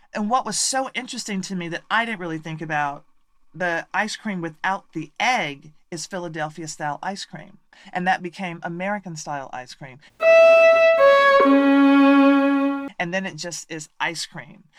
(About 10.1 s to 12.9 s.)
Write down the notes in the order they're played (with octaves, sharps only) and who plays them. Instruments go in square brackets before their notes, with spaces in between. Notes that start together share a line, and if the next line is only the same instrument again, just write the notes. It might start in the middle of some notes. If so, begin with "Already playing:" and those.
[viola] E5
C#5
C#4